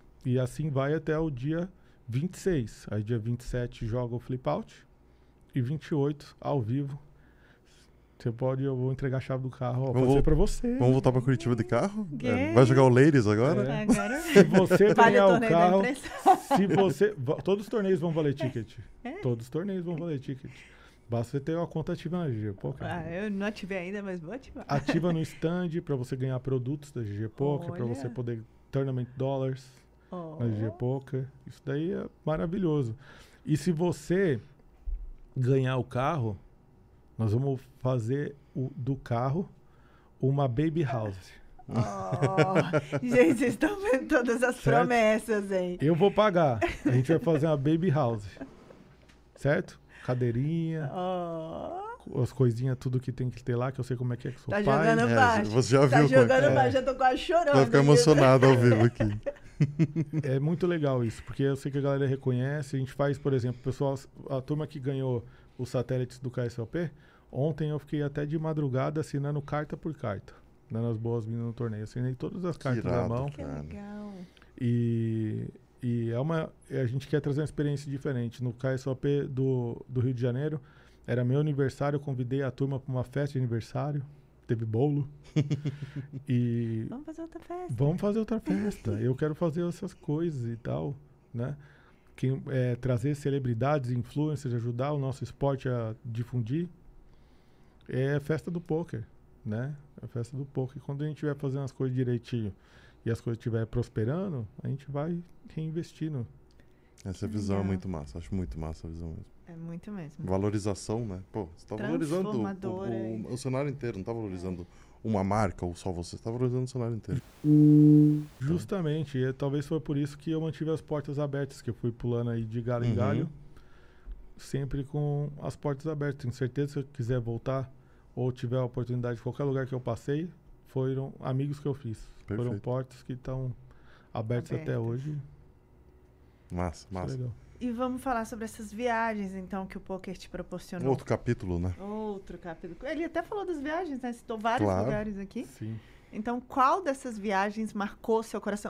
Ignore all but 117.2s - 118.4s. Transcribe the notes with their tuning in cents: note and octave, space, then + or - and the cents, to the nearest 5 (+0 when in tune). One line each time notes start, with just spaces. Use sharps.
D3 +35